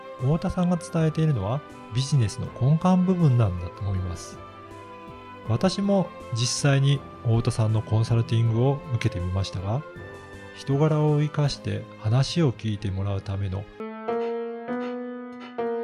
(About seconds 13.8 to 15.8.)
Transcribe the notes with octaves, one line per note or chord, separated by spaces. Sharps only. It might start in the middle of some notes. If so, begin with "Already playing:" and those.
Already playing: A3
A#3
B3
A#3